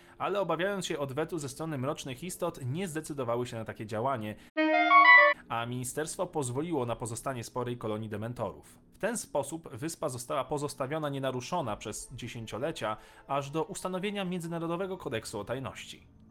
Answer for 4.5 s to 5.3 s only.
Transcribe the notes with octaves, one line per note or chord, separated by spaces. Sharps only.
D#4
F5
C#6
B5
D5